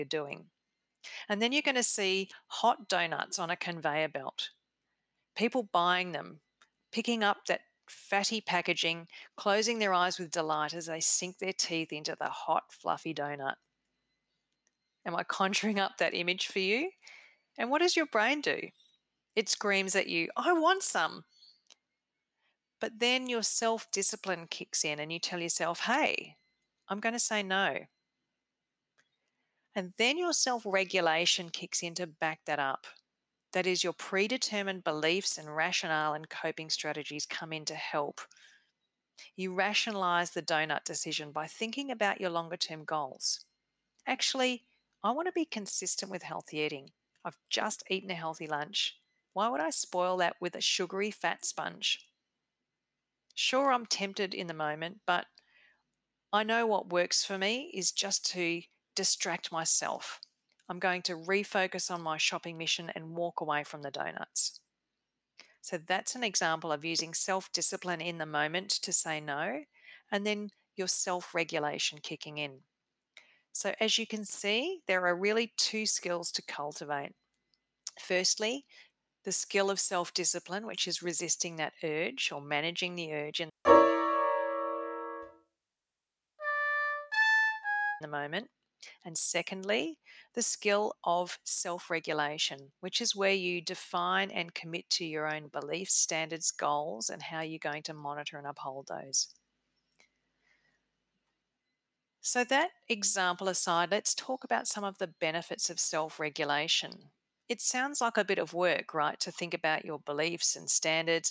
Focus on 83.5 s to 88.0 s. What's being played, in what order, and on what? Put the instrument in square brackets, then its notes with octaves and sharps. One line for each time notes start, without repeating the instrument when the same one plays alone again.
[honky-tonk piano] E4 A#4 C#5 D5
[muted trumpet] D5
A5
G#5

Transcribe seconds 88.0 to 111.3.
the moment. And secondly, the skill of self regulation, which is where you define and commit to your own beliefs, standards, goals, and how you're going to monitor and uphold those. So, that example aside, let's talk about some of the benefits of self regulation. It sounds like a bit of work, right, to think about your beliefs and standards